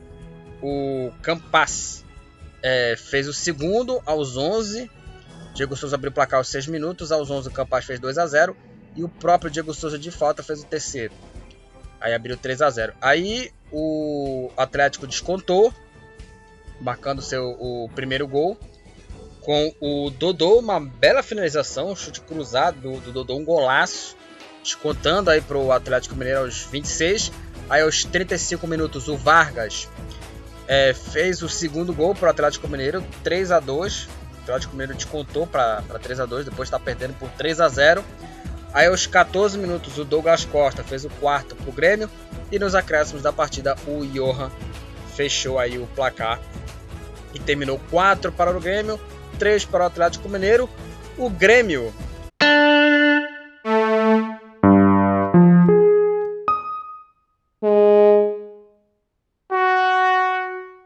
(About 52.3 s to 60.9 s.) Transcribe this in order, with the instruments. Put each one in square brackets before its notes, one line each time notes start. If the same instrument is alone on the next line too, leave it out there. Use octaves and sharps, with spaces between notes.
[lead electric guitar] D4
[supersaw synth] A3
[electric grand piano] G2
F3
G#4
D#6
[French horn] G#3
[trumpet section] F#4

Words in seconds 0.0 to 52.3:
o Campas é, fez o segundo aos 11. Diego Souza abriu o placar aos 6 minutos. Aos 11 o Campas fez 2 a 0 E o próprio Diego Souza de falta fez o terceiro. Aí abriu 3 a 0 Aí o Atlético descontou, marcando seu, o primeiro gol com o Dodô, uma bela finalização, um chute cruzado do, do Dodô, um golaço, descontando aí para o Atlético Mineiro aos 26. Aí aos 35 minutos o Vargas é, fez o segundo gol para o Atlético Mineiro, 3 a 2 O Atlético Mineiro descontou para 3 a 2 depois está perdendo por 3 a 0 Aí aos 14 minutos o Douglas Costa fez o quarto para o Grêmio e nos acréscimos da partida o Johan fechou aí o placar e terminou 4 para o Grêmio, 3 para o Atlético Mineiro. O Grêmio,